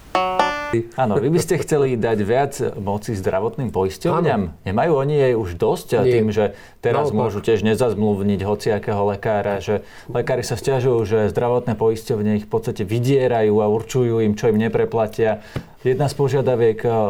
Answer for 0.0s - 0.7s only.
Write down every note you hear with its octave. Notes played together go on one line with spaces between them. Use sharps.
F#3
D4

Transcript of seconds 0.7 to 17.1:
áno, vy by ste chceli dať viac moci zdravotným poisťovňam. Nemajú oni jej už dosť Nie. tým, že teraz no, môžu tiež nezazmluvniť hociakého lekára, že Lekári sa stiažujú, že zdravotné poisťovne ich v podstate vydierajú a určujú im, čo im nepreplatia. Jedna z požiadaviek eh,